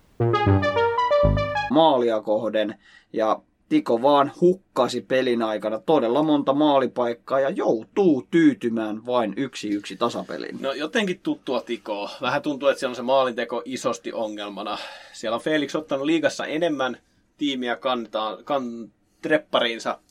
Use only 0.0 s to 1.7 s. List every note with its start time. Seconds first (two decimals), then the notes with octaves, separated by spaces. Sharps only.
0.20 A#2
0.33 G#4
0.46 G2
0.62 D5
0.76 A#4
0.98 B5
1.11 D5
1.23 G#1
1.37 D5
1.55 G#5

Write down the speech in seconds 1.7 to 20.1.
maalia kohden. Ja Tiko vaan hukkasi pelin aikana todella monta maalipaikkaa ja joutuu tyytymään vain yksi yksi tasapeliin. No jotenkin tuttua Tikoa. Vähän tuntuu, että siellä on se maalinteko isosti ongelmana. Siellä on Felix ottanut liigassa enemmän tiimiä kantaa, kan, treppariinsa,